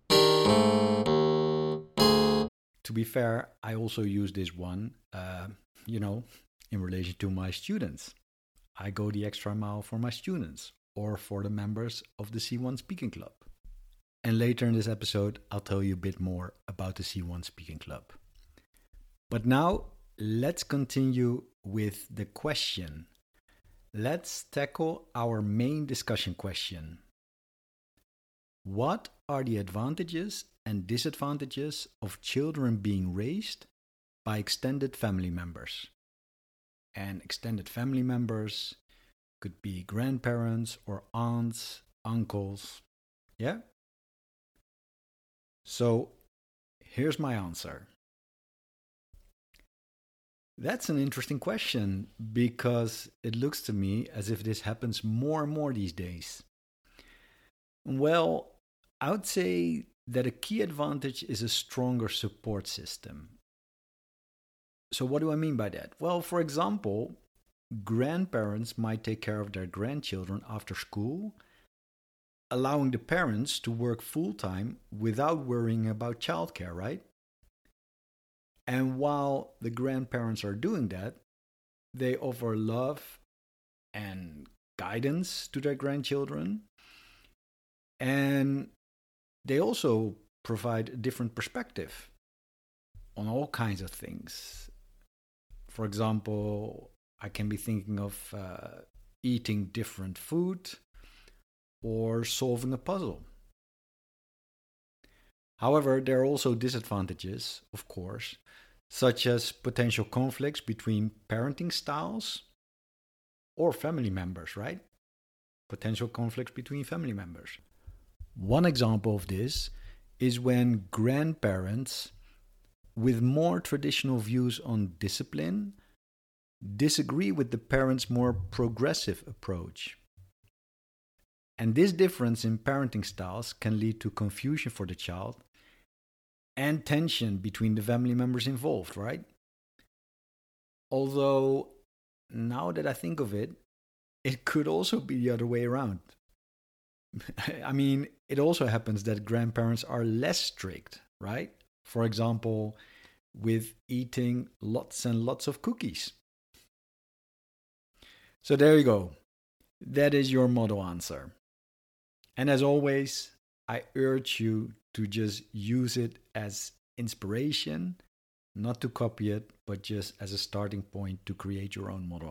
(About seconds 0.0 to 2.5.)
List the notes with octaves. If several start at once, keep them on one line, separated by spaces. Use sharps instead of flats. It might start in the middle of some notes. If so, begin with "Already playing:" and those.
D#3 D4 G4 A#4
G#2 A3
D#2
D2 G#4 C6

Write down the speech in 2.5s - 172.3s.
to be fair, I also use this one, uh, you know, in relation to my students. I go the extra mile for my students or for the members of the C1 Speaking Club. And later in this episode, I'll tell you a bit more about the C1 Speaking Club. But now let's continue with the question. Let's tackle our main discussion question. What are the advantages and disadvantages of children being raised by extended family members? And extended family members could be grandparents or aunts, uncles. Yeah? So here's my answer. That's an interesting question because it looks to me as if this happens more and more these days. Well, I would say that a key advantage is a stronger support system. So, what do I mean by that? Well, for example, grandparents might take care of their grandchildren after school, allowing the parents to work full time without worrying about childcare, right? And while the grandparents are doing that, they offer love and guidance to their grandchildren. And they also provide a different perspective on all kinds of things. For example, I can be thinking of uh, eating different food or solving a puzzle. However, there are also disadvantages, of course, such as potential conflicts between parenting styles or family members, right? Potential conflicts between family members. One example of this is when grandparents with more traditional views on discipline disagree with the parents' more progressive approach. And this difference in parenting styles can lead to confusion for the child and tension between the family members involved, right? Although, now that I think of it, it could also be the other way around. I mean, it also happens that grandparents are less strict, right? For example, with eating lots and lots of cookies. So there you go. That is your model answer. And as always, I urge you to just use it as inspiration, not to copy it, but just as a starting point to create your own model